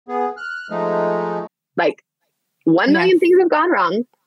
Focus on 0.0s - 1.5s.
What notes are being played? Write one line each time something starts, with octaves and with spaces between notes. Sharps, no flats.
B3 G#4
F6 F#6
F3 G#3 A3 D#4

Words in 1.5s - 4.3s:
Like one yes. million things have gone wrong.